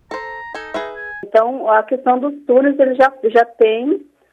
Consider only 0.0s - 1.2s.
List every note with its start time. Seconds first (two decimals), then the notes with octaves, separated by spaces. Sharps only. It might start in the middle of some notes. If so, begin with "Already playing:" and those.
0.11 A4 C5 A#5
0.55 D#4 A4 G#5
0.74 G#4 B4 E5
0.96 G#5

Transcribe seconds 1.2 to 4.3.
Então, a questão dos túneis, ele já, já tem